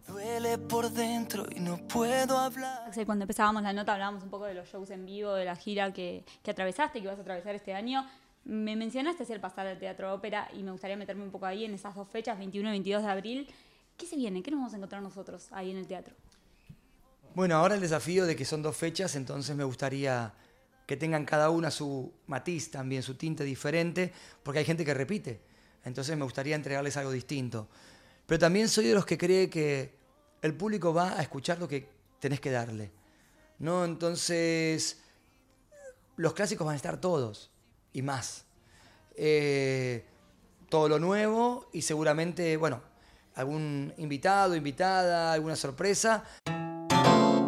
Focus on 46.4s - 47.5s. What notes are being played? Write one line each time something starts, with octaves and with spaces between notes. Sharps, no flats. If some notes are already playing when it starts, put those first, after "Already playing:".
E3
C3 F3 F#3 D4 A5
C#3 F3 A3 B3 C5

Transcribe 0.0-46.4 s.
Duele por dentro y no puedo hablar. Cuando empezábamos la nota hablábamos un poco de los shows en vivo, de la gira que, que atravesaste, que vas a atravesar este año. Me mencionaste hacia el pasar al Teatro Ópera y me gustaría meterme un poco ahí en esas dos fechas, 21 y 22 de abril. ¿Qué se viene? ¿Qué nos vamos a encontrar nosotros ahí en el teatro? Bueno, ahora el desafío de que son dos fechas, entonces me gustaría que tengan cada una su matiz también, su tinte diferente, porque hay gente que repite. Entonces me gustaría entregarles algo distinto. Pero también soy de los que cree que el público va a escuchar lo que tenés que darle. ¿No? Entonces, los clásicos van a estar todos y más. Eh, todo lo nuevo y seguramente, bueno, algún invitado, invitada, alguna sorpresa